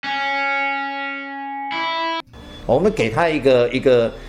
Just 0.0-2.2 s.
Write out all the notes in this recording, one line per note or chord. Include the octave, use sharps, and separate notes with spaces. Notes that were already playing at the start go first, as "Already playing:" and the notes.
C#4
E4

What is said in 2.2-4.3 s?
我们给他一个一个。